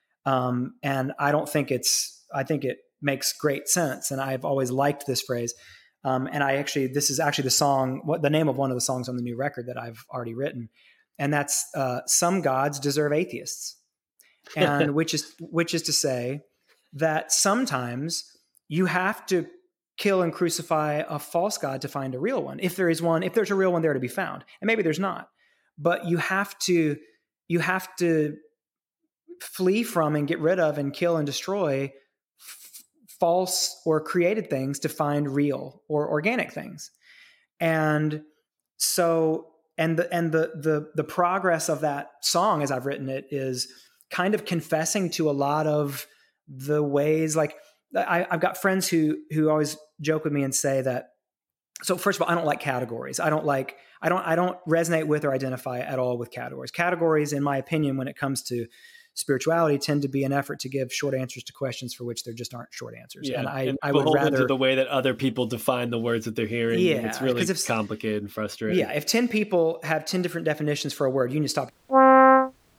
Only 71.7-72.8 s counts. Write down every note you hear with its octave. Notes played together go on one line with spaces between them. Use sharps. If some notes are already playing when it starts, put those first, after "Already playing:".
C4